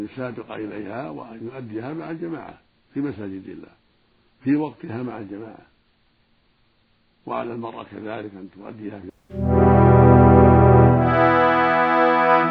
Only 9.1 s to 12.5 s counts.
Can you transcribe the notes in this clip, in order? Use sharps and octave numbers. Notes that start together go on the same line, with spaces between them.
E2 B2 G3
E3 B3 E4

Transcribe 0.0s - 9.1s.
يسابق إليها وأن يؤديها مع الجماعة في مساجد الله في وقتها مع الجماعة. وعلى المرأة كذلك أن تؤديها في